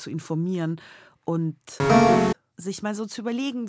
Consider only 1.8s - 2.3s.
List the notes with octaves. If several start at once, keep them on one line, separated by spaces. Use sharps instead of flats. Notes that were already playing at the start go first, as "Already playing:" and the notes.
Already playing: C#3
A3 A#3
F#3